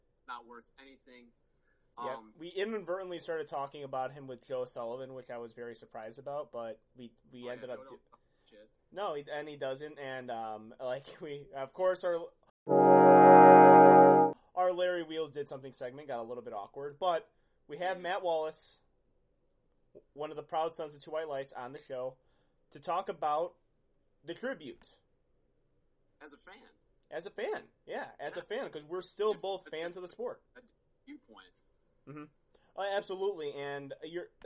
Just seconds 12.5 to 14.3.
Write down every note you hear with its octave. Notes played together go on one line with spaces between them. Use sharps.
C#3 F#3 D#4 G#4 A#4